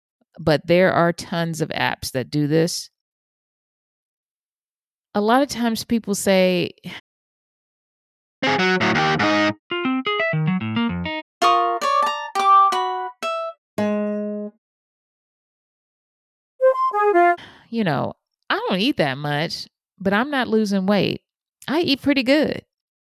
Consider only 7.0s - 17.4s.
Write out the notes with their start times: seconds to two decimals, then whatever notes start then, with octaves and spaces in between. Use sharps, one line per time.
8.43 C4 G#4
8.59 F#3
8.81 A2 F#3
8.95 D#2 G4
9.19 G#2 D#4
9.71 F4
9.85 C4
10.06 G#4
10.20 E5
10.33 D#3
10.47 F#3
10.61 A2
10.76 A#3
10.89 F2
11.05 D#4
11.42 F4 A#4 C#6 D#6
11.81 C#5 D5
12.02 A5 A#5
12.35 G4 D6
12.72 F#4 B5
13.23 E5
13.78 G#3
16.62 C5
16.74 C6
16.92 G#4
17.13 F4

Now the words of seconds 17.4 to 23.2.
you know, I don't eat that much, but I'm not losing weight. I eat pretty good.